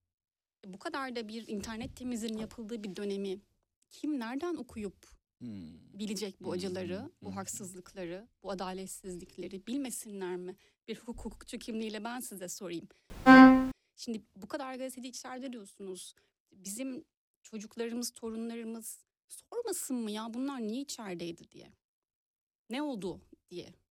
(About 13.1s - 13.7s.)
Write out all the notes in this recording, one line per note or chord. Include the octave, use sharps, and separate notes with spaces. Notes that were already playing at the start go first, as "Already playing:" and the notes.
C4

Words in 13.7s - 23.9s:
Şimdi bu kadar gazeteci içeride diyorsunuz. Bizim çocuklarımız, torunlarımız sormasın mı ya bunlar niye içerideydi diye. Ne oldu diye.